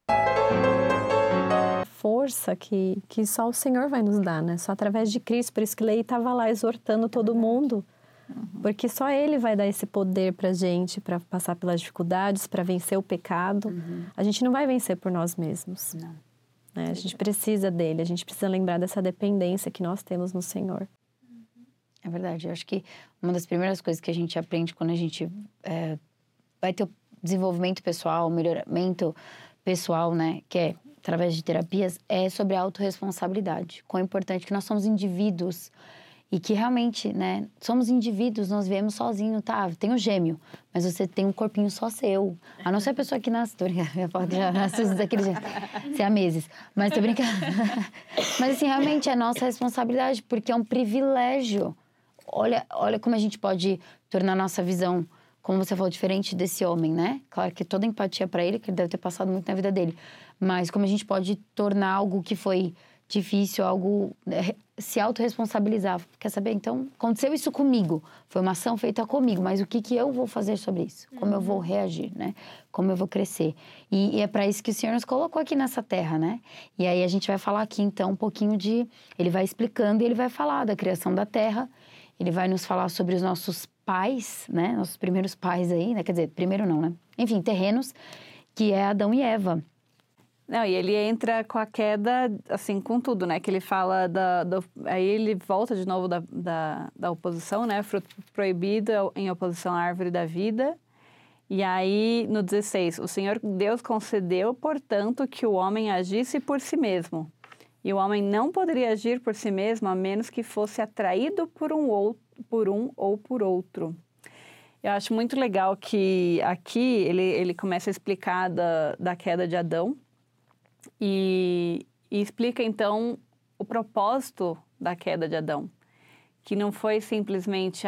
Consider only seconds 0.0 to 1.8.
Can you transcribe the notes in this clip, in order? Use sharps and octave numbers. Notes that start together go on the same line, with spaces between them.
A1 E5 G#5
C5
A4 C#5
A2 F#3 C4
C5
G#2 C5
A4 C#5
F#3 C#4
D#5 F#5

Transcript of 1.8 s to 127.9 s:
força que, que só o Senhor vai nos dar, né? Só através de Cristo. Por isso que Lei estava lá exortando todo mundo, uhum. porque só Ele vai dar esse poder para gente, para passar pelas dificuldades, para vencer o pecado. Uhum. A gente não vai vencer por nós mesmos. Não. Né? A gente precisa dele, a gente precisa lembrar dessa dependência que nós temos no Senhor. É verdade. Eu acho que uma das primeiras coisas que a gente aprende quando a gente é, vai ter o desenvolvimento pessoal, melhoramento pessoal, né, que é através de terapias, é sobre a autorresponsabilidade. Quão importante que nós somos indivíduos e que realmente, né, somos indivíduos, nós viemos sozinhos, tá? Tem o gêmeo, mas você tem um corpinho só seu. A não ser a pessoa que nasce, tô brincando, minha foto já nasce daquele jeito, se há meses. Mas tô brincando. mas assim, realmente é nossa responsabilidade, porque é um privilégio. Olha, olha como a gente pode tornar nossa visão, como você falou, diferente desse homem, né? Claro que toda empatia para ele, que ele deve ter passado muito na vida dele. Mas como a gente pode tornar algo que foi difícil, algo né, se autorresponsabilizar. Quer saber? Então, aconteceu isso comigo. Foi uma ação feita comigo, mas o que, que eu vou fazer sobre isso? Como uhum. eu vou reagir, né? Como eu vou crescer? E, e é para isso que o Senhor nos colocou aqui nessa terra, né? E aí a gente vai falar aqui, então, um pouquinho de... Ele vai explicando e ele vai falar da criação da terra. Ele vai nos falar sobre os nossos pais, né? Nossos primeiros pais aí, né? Quer dizer, primeiro não, né? Enfim, terrenos, que é Adão e Eva. Não, e ele entra com a queda, assim, com tudo, né? Que ele fala da. Aí ele volta de novo da, da, da, oposição, né? Fruto proibido em oposição à árvore da vida. E aí, no 16, o Senhor Deus concedeu, portanto, que o homem agisse por si mesmo. E o homem não poderia agir por si mesmo a menos que fosse atraído por um, ou, por um ou por outro. Eu acho muito legal que aqui ele, ele começa a explicar da, da queda de Adão, e, e explica então o propósito da queda de Adão. Que não foi simplesmente,